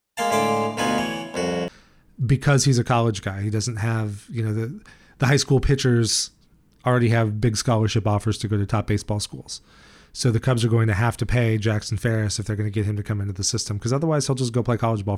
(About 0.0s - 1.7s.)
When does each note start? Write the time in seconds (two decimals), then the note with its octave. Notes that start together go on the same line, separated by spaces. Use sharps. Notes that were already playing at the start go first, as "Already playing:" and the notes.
0.17 G#3 A#3 F5 A5
0.30 A2 D3 G#3 E5 F5 D6
0.77 D2 B2 D#4 F4 B4 G#5
0.98 E3 C#5
1.34 C2 F2 F#4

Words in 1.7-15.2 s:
because he's a college guy. He doesn't have, you know, the the high school pitchers already have big scholarship offers to go to top baseball schools. So the Cubs are going to have to pay Jackson Ferris if they're going to get him to come into the system because otherwise he'll just go play college ball